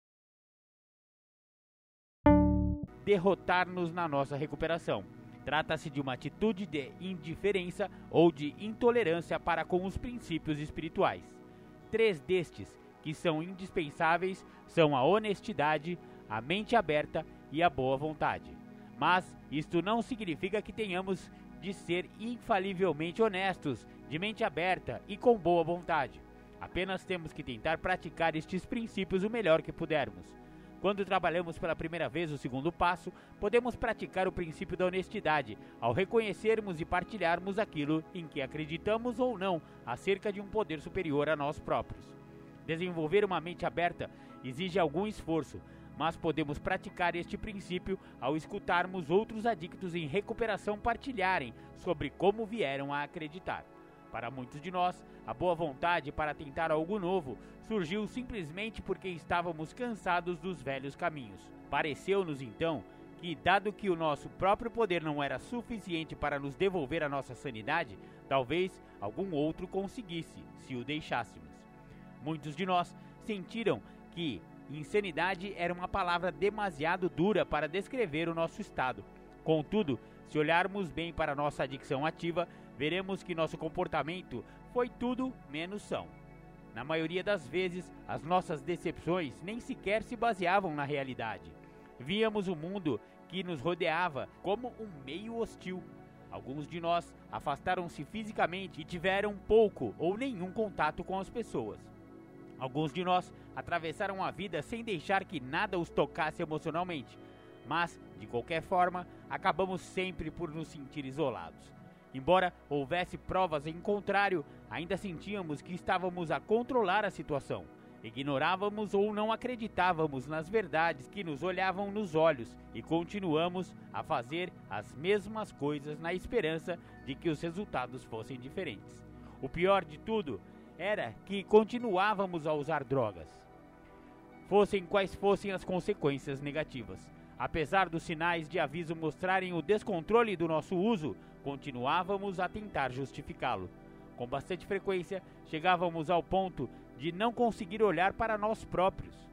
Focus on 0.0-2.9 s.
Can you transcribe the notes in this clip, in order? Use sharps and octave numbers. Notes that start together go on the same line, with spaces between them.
D1 F#3 D4